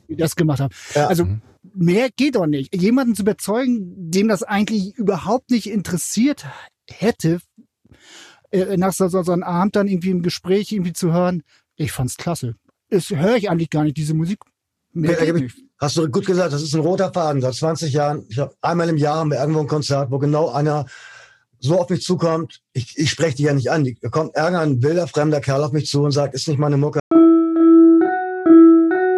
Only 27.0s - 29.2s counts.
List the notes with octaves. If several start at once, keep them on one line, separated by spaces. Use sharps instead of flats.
E4
E4
F#4
E4
F#4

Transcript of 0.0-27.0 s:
wie das gemacht haben. Ja. Also mhm. mehr geht doch nicht. Jemanden zu überzeugen, dem das eigentlich überhaupt nicht interessiert hätte, äh, nach so, so, so einem Abend dann irgendwie im Gespräch irgendwie zu hören, ich fand's klasse. Das höre ich eigentlich gar nicht, diese Musik. Mehr ja, ich, hast du gut gesagt, das ist ein roter Faden. Seit 20 Jahren, ich habe einmal im Jahr haben wir irgendwo ein Konzert, wo genau einer so auf mich zukommt, ich, ich spreche die ja nicht an. Da kommt irgendein wilder, fremder Kerl auf mich zu und sagt, ist nicht meine Mucke,